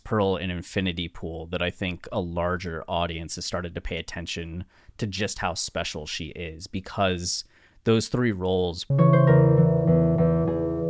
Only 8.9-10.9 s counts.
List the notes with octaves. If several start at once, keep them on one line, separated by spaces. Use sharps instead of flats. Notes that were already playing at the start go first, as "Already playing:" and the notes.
Already playing: C#3
E3 C#5
C5
E2 A#4
E3
E2
E2
E2 G#4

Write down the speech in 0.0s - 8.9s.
Pearl and Infinity Pool that I think a larger audience has started to pay attention to just how special she is because those three roles